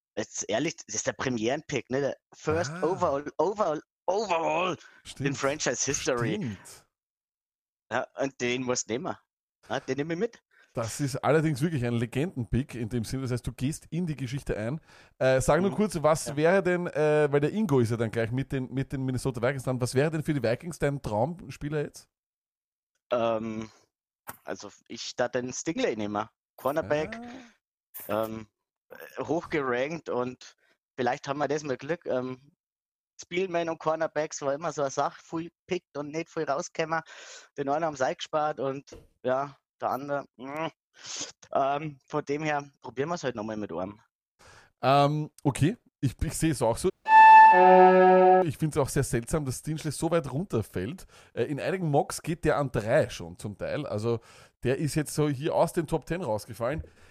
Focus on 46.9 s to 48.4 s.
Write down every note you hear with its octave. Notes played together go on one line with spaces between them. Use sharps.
A5
F#3